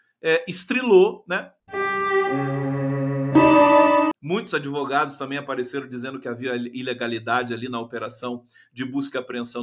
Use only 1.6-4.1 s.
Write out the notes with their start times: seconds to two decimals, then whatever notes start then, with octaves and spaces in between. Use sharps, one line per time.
1.71 G4
2.33 C#3
3.35 D4 D#4 A5 B5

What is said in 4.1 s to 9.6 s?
Muitos advogados também apareceram dizendo que havia ilegalidade ali na operação de busca e apreensão